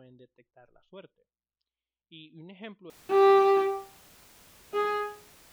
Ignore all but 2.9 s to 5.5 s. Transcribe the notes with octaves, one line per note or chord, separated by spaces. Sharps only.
G4
G#4